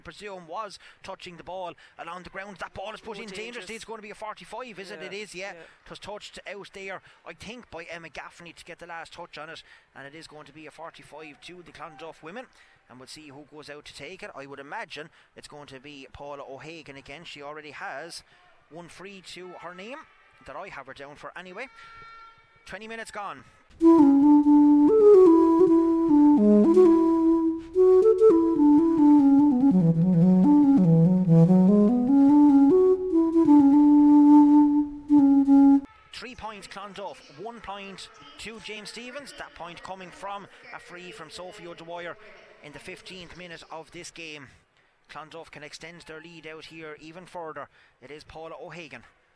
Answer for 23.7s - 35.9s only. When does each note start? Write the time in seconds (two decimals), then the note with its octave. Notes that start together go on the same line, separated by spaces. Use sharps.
23.82 E4
23.99 D4
24.03 C#4
24.23 D4
24.44 D4
24.89 A4
25.01 G#4
25.14 F#4
25.27 E4
25.60 F#4
25.68 E4
26.10 D4
26.38 G#3
26.65 E4
26.75 F#4
26.86 E4
27.76 F#4
28.03 A4
28.19 A4
28.31 E4
28.57 D4
28.79 E4
28.98 D4
29.20 C#4
29.40 D4
29.52 B3
29.62 C#4
29.72 F#3
29.81 E3
29.95 E3
30.03 F#3
30.14 E3
30.23 F#3
30.44 D4
30.64 C#4
30.78 F#3
30.85 E3
31.06 F#3
31.26 E3
31.47 F#3
31.68 G#3
31.89 B3
32.08 C#4
32.30 D4
32.50 C#4
32.71 F#4
33.12 E4
33.33 E4
33.46 D4
33.61 C#4
33.73 D4
35.10 D4
35.19 C#4
35.46 C#4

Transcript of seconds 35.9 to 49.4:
Three points Clonduff, one point to James Stephens. That point coming from a free from Sophie O'Dwyer in the 15th minute of this game. Clonduff can extend their lead out here even further. It is Paula O'Hagan